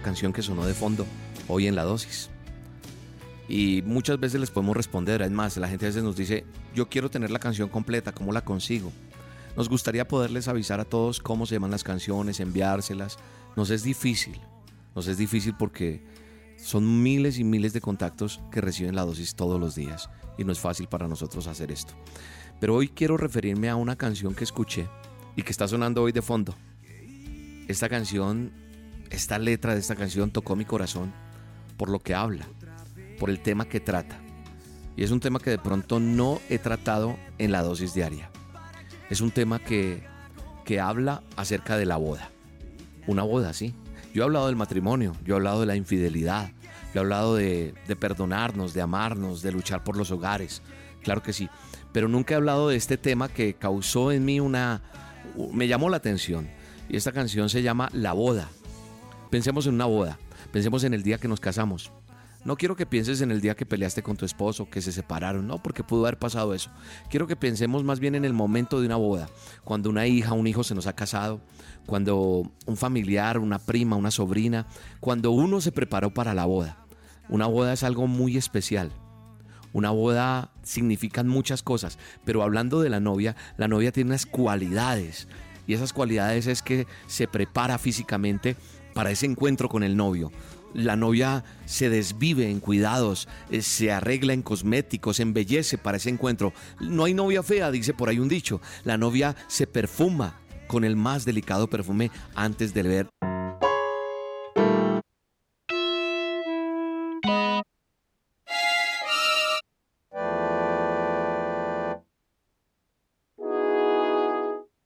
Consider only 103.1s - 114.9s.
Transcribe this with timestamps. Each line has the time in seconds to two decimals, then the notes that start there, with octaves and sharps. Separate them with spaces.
103.22 F#2
103.61 G#4 C#5 B5 C6
104.56 A#2 D#3 G3 A3 A#3 A4
105.70 F4 E5
106.45 E4
107.24 G#3 D#5 F#5 B5
108.50 F5 G#5 B6 C7
109.06 D#5 D6 E6 F6
110.14 E2 F3 A3 B4 D5 G5
113.41 B3 D#4 E4 F#4 G#4